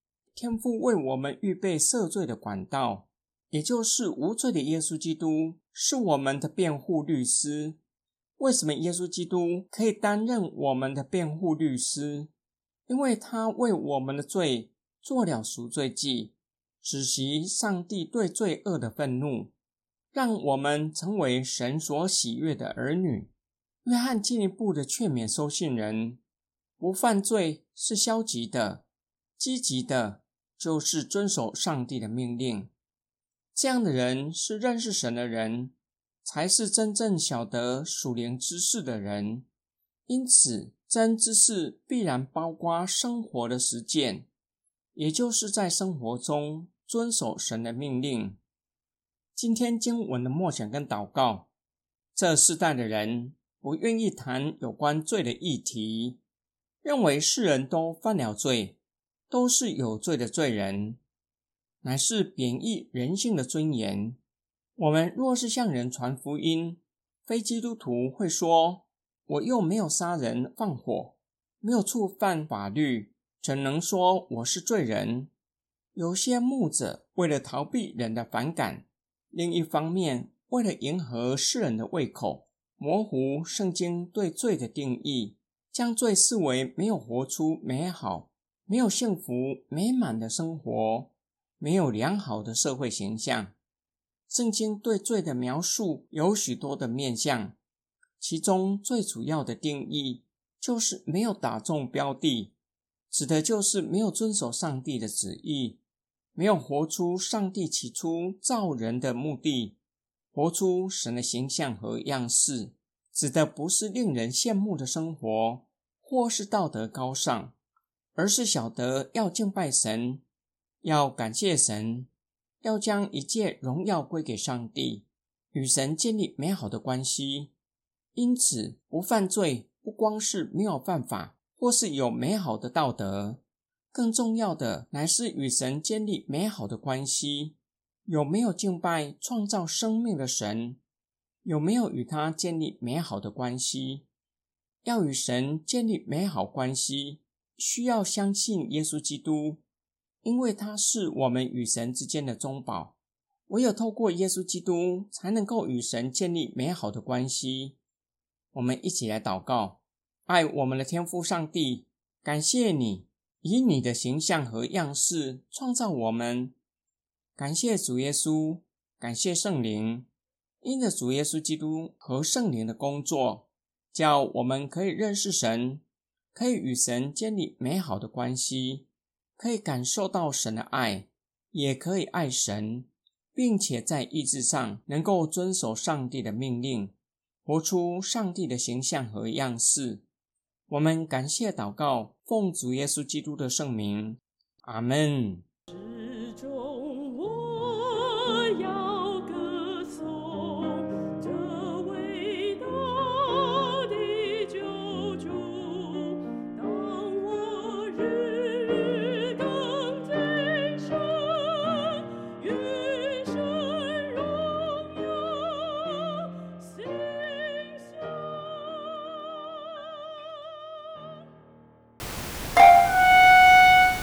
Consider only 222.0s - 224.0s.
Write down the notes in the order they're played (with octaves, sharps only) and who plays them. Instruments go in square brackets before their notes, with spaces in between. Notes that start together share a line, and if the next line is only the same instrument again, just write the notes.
[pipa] F5 G5
[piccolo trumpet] F#5